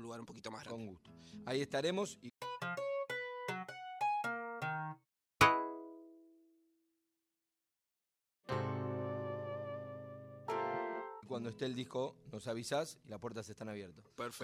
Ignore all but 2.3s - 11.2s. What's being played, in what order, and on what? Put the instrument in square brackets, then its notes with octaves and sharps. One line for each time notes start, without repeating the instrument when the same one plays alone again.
[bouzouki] B4
F3
C#5
B4
F#3
F#5
G#5
A#3
D#3
[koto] E4 G#4 B4 C#5 D#5 F#5
[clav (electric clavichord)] G#2 C3 C4 [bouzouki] F#4 A4 [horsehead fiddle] D5
[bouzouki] A3 A#3 F4 [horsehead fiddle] G4 C5 [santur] A4 A#5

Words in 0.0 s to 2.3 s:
lugar un poquito más grande. Con gusto. Ahí estaremos y